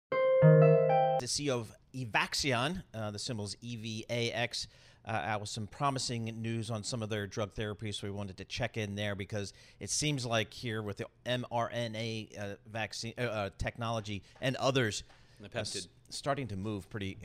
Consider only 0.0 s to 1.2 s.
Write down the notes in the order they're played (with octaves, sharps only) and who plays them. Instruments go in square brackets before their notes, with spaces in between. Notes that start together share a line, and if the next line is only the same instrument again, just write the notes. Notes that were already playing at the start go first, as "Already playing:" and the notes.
[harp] C5
D#3
E5
G5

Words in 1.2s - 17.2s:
the CEO of Evaxion. Uh, the symbol is EVAX. Uh, out with some promising news on some of their drug therapies, so we wanted to check in there because it seems like here with the mRNA uh, vaccine uh, uh technology and others, uh, starting to move pretty